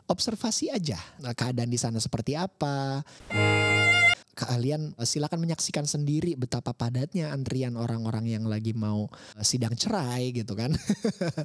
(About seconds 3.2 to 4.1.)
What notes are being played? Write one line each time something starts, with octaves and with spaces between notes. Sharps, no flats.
G#2 D#3 G#3 F5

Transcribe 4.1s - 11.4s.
Kalian eh, silakan menyaksikan sendiri betapa padatnya antrian orang-orang yang lagi mau eh, sidang cerai gitu kan.